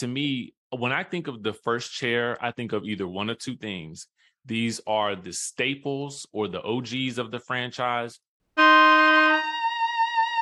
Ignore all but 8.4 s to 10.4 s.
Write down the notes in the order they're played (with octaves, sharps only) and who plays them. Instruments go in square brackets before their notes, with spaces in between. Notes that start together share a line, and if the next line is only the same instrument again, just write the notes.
[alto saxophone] D#4 [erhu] C6
[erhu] A#5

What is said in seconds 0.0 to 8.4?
to me, when I think of the first chair, I think of either one of two things. These are the staples or the OGs of the franchise,